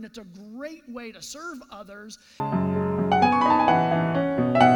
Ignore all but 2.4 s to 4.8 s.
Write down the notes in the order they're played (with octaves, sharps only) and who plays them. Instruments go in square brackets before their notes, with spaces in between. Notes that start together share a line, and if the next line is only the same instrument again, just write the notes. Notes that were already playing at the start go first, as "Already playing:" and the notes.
Already playing: [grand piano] C#3 G#3 A5
F#2
G#3
F#2
F#5
B3 G#5
C#6
B5
D#4 A5
G#5
E3 F#5
E3
C#4
B2
E5
B2 F#5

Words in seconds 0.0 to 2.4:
and it's a great way to serve others